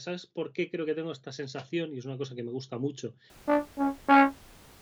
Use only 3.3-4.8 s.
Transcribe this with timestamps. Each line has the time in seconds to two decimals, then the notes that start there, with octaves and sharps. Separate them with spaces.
3.48 D4
3.78 C#4
4.09 C#4